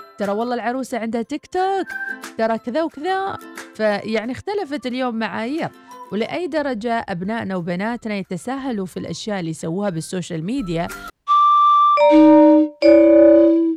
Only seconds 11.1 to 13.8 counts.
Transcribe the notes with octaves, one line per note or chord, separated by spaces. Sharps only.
D6
D5 A#5
D#4
E4 C#5 D5